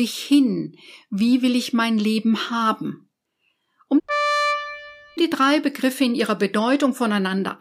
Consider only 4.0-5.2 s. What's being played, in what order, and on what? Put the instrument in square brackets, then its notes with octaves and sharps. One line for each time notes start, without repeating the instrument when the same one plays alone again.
[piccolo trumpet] D5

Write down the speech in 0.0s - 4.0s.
ich hin? Wie will ich mein Leben haben? Um